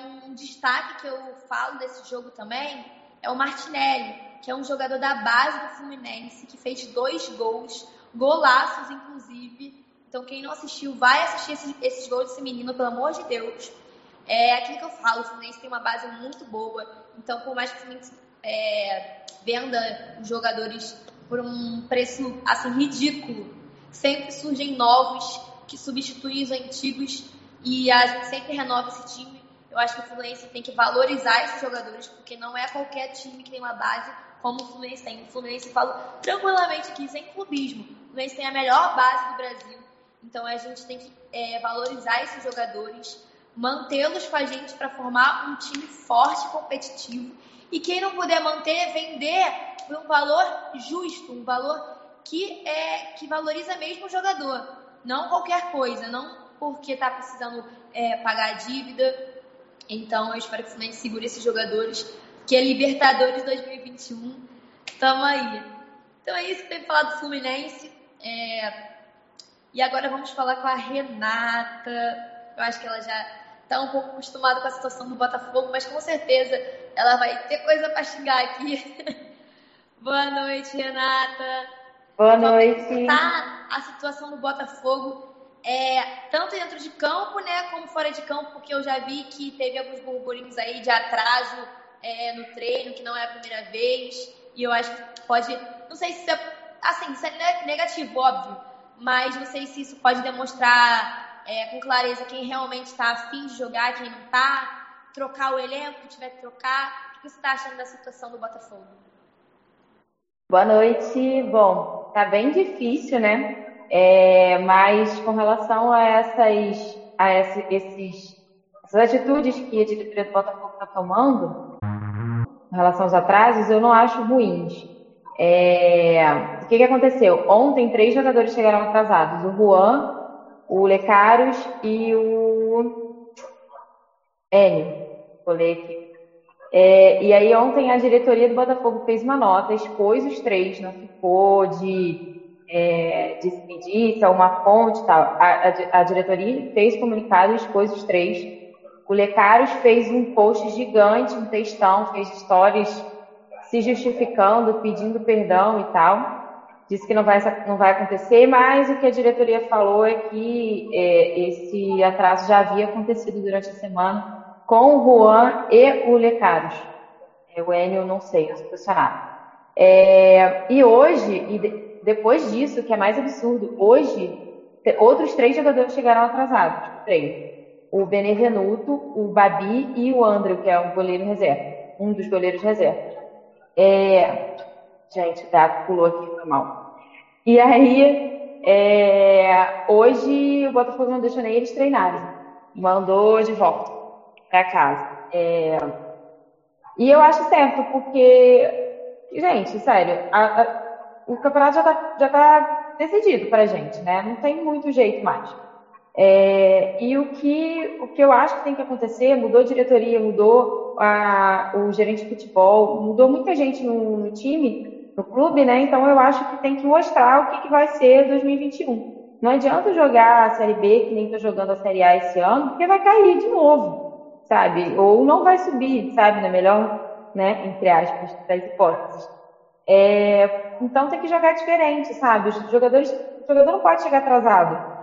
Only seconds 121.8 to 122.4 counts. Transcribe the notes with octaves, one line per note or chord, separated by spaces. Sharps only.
G#2
G#2
G#2
A#2